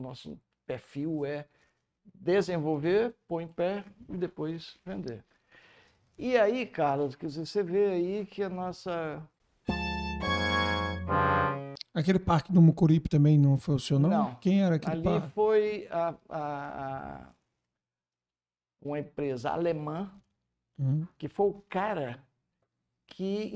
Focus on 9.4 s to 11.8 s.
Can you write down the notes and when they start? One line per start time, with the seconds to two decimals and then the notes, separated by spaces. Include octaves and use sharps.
9.68 D2 F3 G#3 A5
10.22 F2 G#2 F#3 A#3 C#6 G#6
11.09 G2 C#3 F3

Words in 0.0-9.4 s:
nosso perfil é desenvolver, pôr em pé e depois vender. E aí, Carlos, você vê aí que a nossa